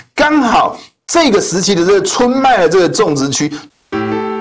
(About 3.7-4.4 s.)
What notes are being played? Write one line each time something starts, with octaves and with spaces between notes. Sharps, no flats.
A2 G4
A2 A4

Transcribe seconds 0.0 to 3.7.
刚好这个时期的这个春麦的这个种植区。